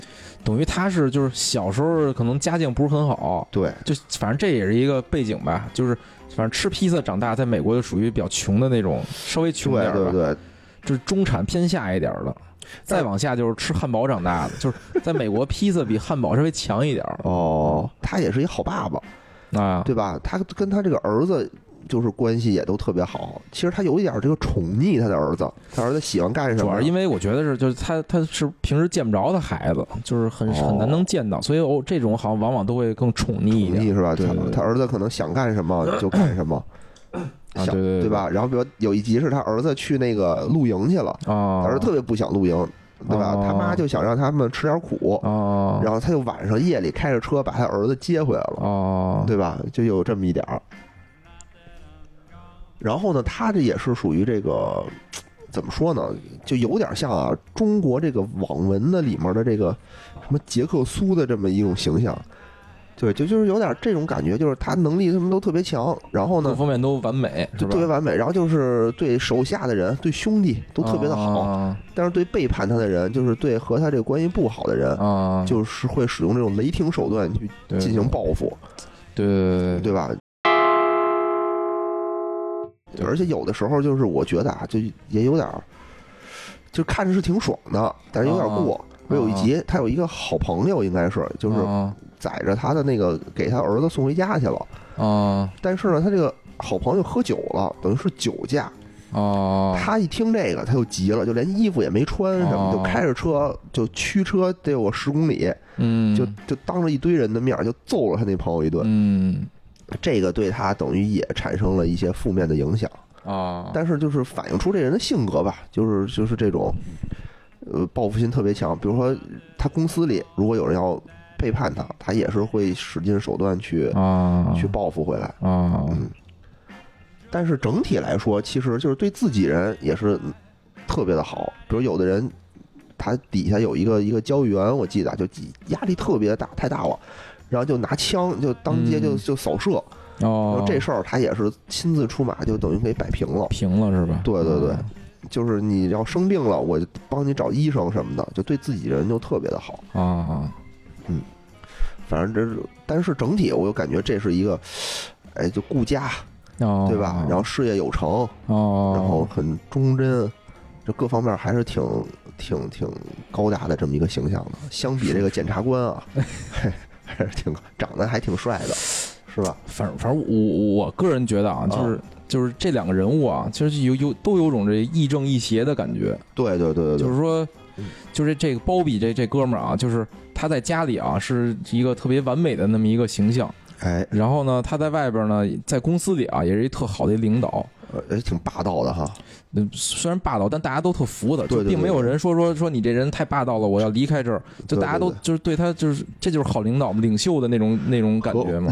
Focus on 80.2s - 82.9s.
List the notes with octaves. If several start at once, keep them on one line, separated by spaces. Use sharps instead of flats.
F4 G#4 E5 C6 D6 E6